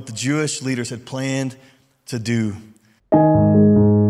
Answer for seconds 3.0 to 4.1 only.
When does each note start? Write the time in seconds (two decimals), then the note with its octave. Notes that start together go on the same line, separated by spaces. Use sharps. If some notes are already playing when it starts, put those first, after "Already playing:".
3.12 D#3 D#5 G#5
3.34 G#2
3.54 G#3
3.76 G#2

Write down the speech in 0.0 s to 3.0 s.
the Jewish leaders had planned to do